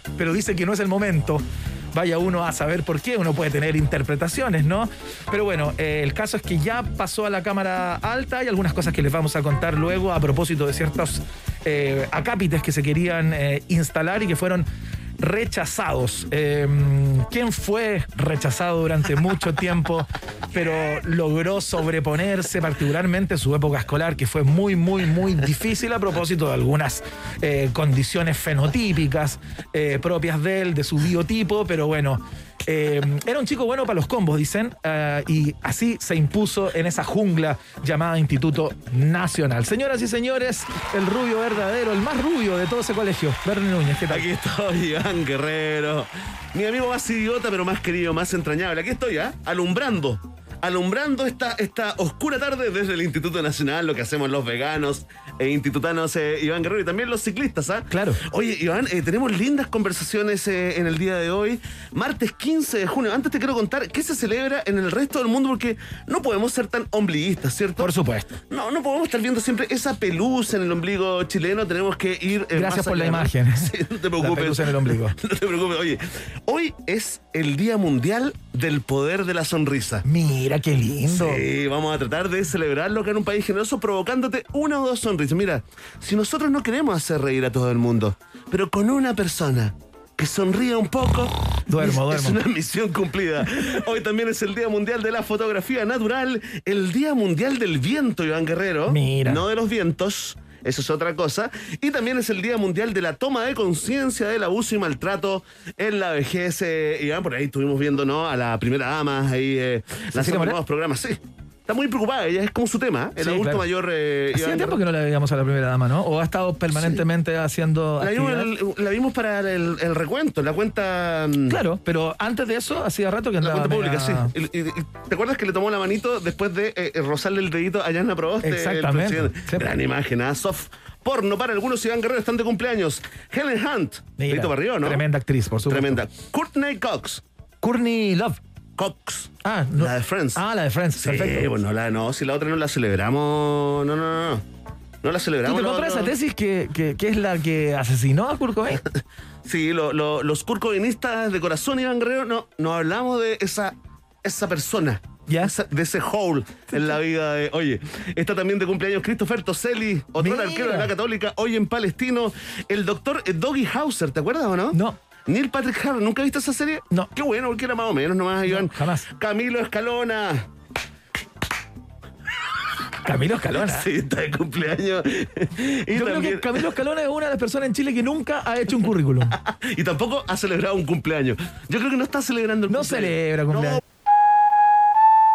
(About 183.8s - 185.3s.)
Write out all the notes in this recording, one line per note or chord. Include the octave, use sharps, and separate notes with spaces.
G#5
G#5
A5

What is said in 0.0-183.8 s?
pero dice que no es el momento vaya uno a saber por qué, uno puede tener interpretaciones, ¿no? Pero bueno, eh, el caso es que ya pasó a la Cámara Alta, hay algunas cosas que les vamos a contar luego a propósito de ciertos eh, acápites que se querían eh, instalar y que fueron rechazados. Em, ¿Quién fue rechazado durante mucho tiempo, pero logró sobreponerse, particularmente en su época escolar, que fue muy, muy, muy difícil a propósito de algunas eh, condiciones fenotípicas eh, propias de él, de su biotipo, pero bueno, eh, era un chico bueno para los combos, dicen, eh, y así se impuso en esa jungla llamada Instituto Nacional. Señoras y señores, el rubio verdadero, el más rubio de todo ese colegio, Bernie Núñez, ¿qué tal? Aquí estoy, Iván Guerrero. Mi amigo más idiota, pero más querido, más entrañable. Aquí estoy, ¿ah? Alumbrando alumbrando esta, esta oscura tarde desde el Instituto Nacional, lo que hacemos los veganos e institutanos eh, Iván Guerrero y también los ciclistas, ¿ah? Claro. Oye, Iván, eh, tenemos lindas conversaciones eh, en el día de hoy, martes 15 de junio. Antes te quiero contar qué se celebra en el resto del mundo porque no podemos ser tan ombliguistas, ¿cierto? Por supuesto. No, no podemos estar viendo siempre esa pelusa en el ombligo chileno, tenemos que ir... Gracias por la imagen. Sí, no te preocupes. La pelusa en el ombligo. No te preocupes. Oye, hoy es el Día Mundial del Poder de la Sonrisa. Mira qué lindo. Sí, vamos a tratar de celebrarlo acá en un país generoso provocándote una o dos sonrisas. Mira, si nosotros no queremos hacer reír a todo el mundo, pero con una persona que sonría un poco. Duermo. Es una misión cumplida. Hoy también es el Día Mundial de la Fotografía Natural, el Día Mundial del Viento, Iván Guerrero. Mira. No de los vientos. Eso es otra cosa. Y también es el Día Mundial de la Toma de Conciencia del Abuso y Maltrato en la Vejez. Eh, Iván, por ahí estuvimos viendo, ¿no? A la primera dama, ahí eh, lanzando nuevos programas. Sí. Está muy preocupada, ella es como su tema, el Sí, adulto claro. mayor. Eh, Hacía tiempo que no la veíamos a la primera dama, ¿no? O ha estado permanentemente haciendo. La vimos, actividad. el- la vimos para el, el recuento, la cuenta. mm, Claro, pero antes de eso, hacía rato que La andaba. cuenta pública, sí. Y- y- ¿Te acuerdas que le tomó la manito después de eh, eh, rozarle el dedito a Yana Proboste? el Exactamente. Sí. Gran imagen, ¿ah? Soft porno para algunos Iván Guerrero están de cumpleaños. Helen Hunt, Mira, arriba, ¿no? Tremenda actriz, por supuesto. Tremenda. Courtney Cox. Courtney Love. Cox. Ah, no. La de Friends. Ah, la de Friends. Sí, Perfecto. bueno, la, no, si la otra no la celebramos. No, no, no. No, la ¿Tú celebramos. te no, compras no. esa tesis que, que, que es la que asesinó a Kurt Cobain? Sí, lo- lo- los curcovinistas de corazón, Iván Guerrero, no, no hablamos de esa, esa persona. Ya. Esa- de ese hole en la vida de. Oye, está también de cumpleaños Christopher Toselli, otro Mira. arquero de la Católica, hoy en Palestino. El doctor Doggy Hauser, ¿te acuerdas o no? No. Neil Patrick Harris, ¿nunca viste esa serie? No. Qué bueno, porque era más o menos nomás, Iván. jamás. Camilo Escalona. Camilo Escalona. Sí, está de cumpleaños. Y Yo creo que Camilo Escalona es una de las personas en Chile que nunca ha hecho un currículum. y tampoco ha celebrado un cumpleaños. Yo creo que no está celebrando el no cumpleaños. No celebra cumpleaños.